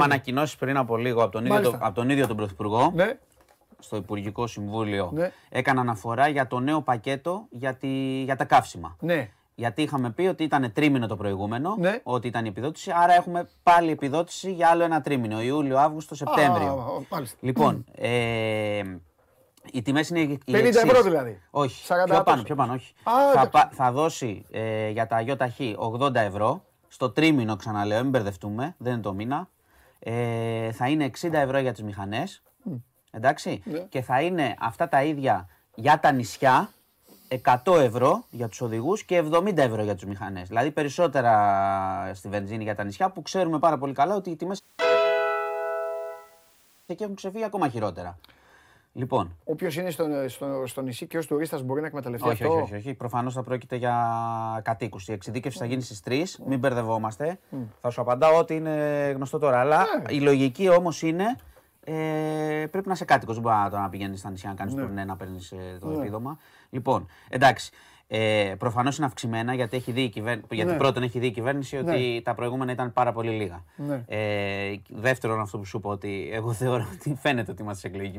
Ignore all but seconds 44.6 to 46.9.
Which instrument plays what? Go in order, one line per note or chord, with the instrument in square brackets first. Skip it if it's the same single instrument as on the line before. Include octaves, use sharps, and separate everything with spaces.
[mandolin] G#4 B4 E5